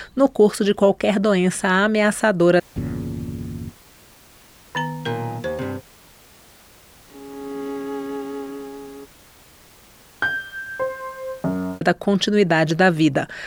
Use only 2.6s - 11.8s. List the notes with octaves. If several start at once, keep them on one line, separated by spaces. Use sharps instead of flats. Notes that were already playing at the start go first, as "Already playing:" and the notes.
G1 E2 A#2 C#3
D#3 B3 A#5
B1 A#2 A#4
D#2 C5
G2 C3
C#4 G#4
G6
C5
F#2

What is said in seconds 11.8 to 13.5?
da continuidade da vida.